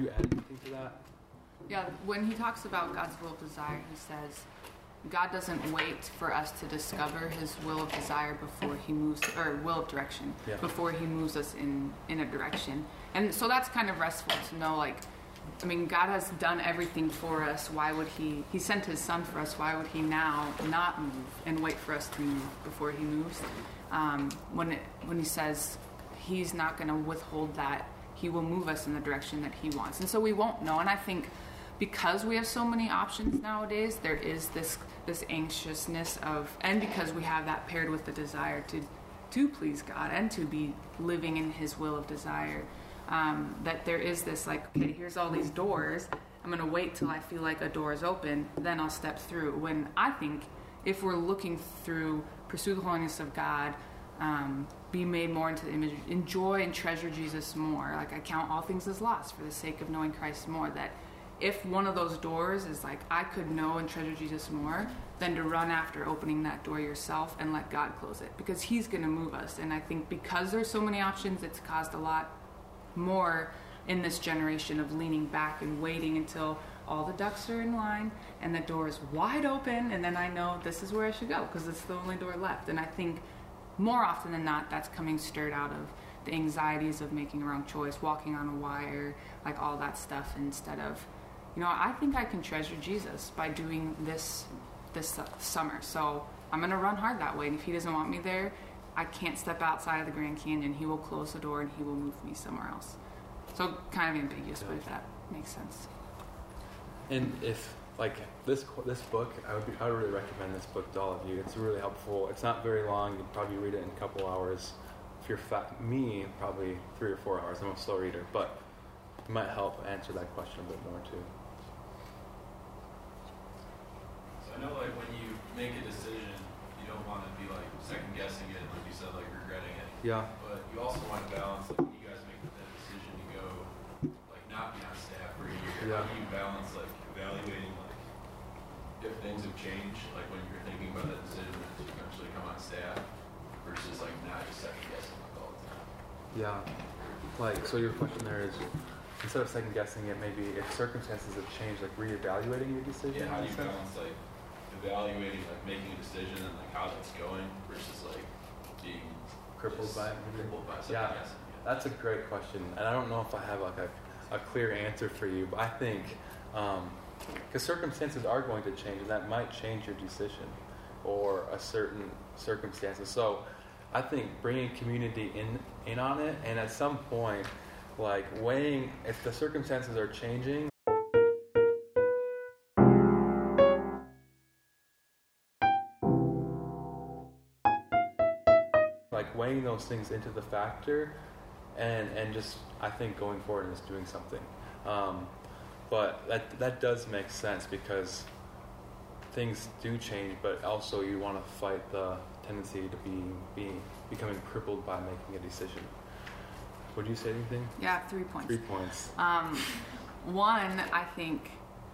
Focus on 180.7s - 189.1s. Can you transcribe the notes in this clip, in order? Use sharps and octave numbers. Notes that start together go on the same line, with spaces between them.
A4
A#4
A#4
B4
C2 C3 F3 G#3
C#5
G5
C#2 C3 E3
G#5
F5
E5
E5
D#5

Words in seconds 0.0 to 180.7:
you add anything to that? Yeah, when he talks about God's will desire, he says, God doesn't wait for us to discover His will of desire before He moves, or will of direction, Yeah. before He moves us in in a direction. And so that's kind of restful to know. Like, I mean, God has done everything for us. Why would He? He sent His Son for us. Why would He now not move and wait for us to move before He moves? Um, when it, when He says He's not going to withhold that, He will move us in the direction that He wants. And so we won't know. And I think because we have so many options nowadays there is this this anxiousness of and because we have that paired with the desire to to please god and to be living in his will of desire um, that there is this like okay here's all these doors. I'm to wait till i feel like a door is open then i'll step through. When i think if we're looking through pursue the holiness of god um, be made more into the image enjoy and treasure jesus more like i count all things as lost for the sake of knowing christ more that if one of those doors is like I could know and treasure Jesus more, than to run after opening that door yourself and let God close it because He's going to move us. And I think because there's so many options, it's caused a lot more in this generation of leaning back and waiting until all the ducks are in line and the door is wide open, and then I know this is where I should go because it's the only door left. And I think more often than not, that's coming stirred out of the anxieties of making a wrong choice, walking on a wire, like all that stuff, instead of you know, I think I can treasure Jesus by doing this this summer. So I'm gonna run hard that way. And if He doesn't want me there, I can't step outside of the Grand Canyon. He will close the door and He will move me somewhere else. So kind of ambiguous, but if that makes sense. And if like this this book, I would be, I would really recommend this book to all of you. It's really helpful. It's not very long. You can probably read it in a couple hours. If you're fat, me probably three or four hours. I'm a slow reader, but it might help answer that question a bit more too. So I know like when you make a decision, you don't want to be like second guessing it, like you said, like regretting it. Yeah. But you also want to balance like when you guys make that decision to go like not be on staff for a year. Yeah. How do you balance like evaluating like if things have changed, like when you're thinking about that decision to eventually come on staff versus like not just second guessing like all the time. Yeah. Like, so your question there is instead of second guessing it, maybe if circumstances have changed, like reevaluating your decision. Yeah, how do you sense? balance like evaluating like making a decision and like how that's going versus like being Crippled by it. Crippled by second Yeah, that's a great question, and I don't know if I have like a, a clear answer for you, but I think um, because circumstances are going to change, and that might change your decision or a certain circumstances. So I think bringing community in in on it, and at some point, like weighing if the circumstances are changing,